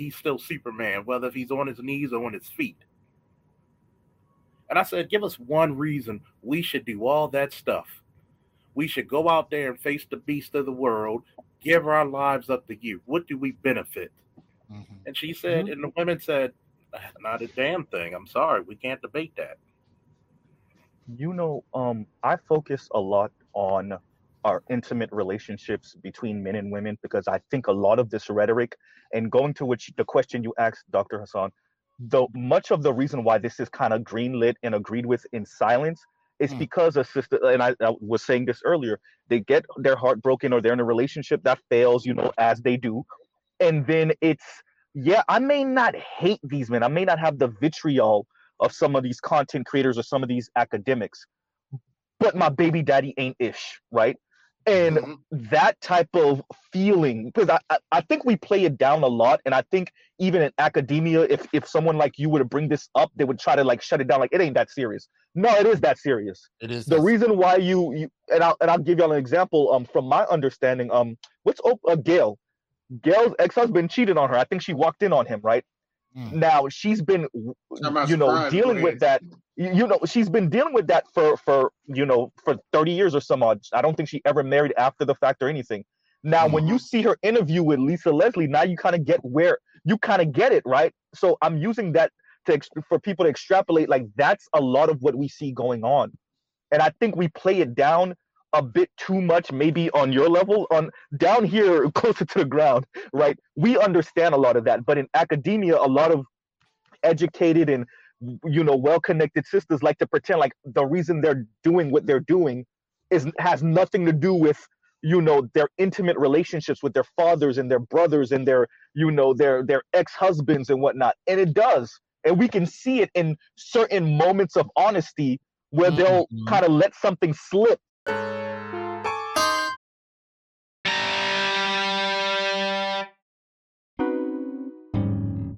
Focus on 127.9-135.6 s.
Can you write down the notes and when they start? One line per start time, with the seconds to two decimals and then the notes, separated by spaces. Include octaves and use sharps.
128.07 G#2 A4 C#5 F#6
128.73 F4
129.04 A4 G#5 C#6 D6
129.36 D#4 C6 G6
130.86 G3 A#5
133.99 C4 C#4 D#4 F#4 B4
134.94 D1 F2 G#2 G3 C#4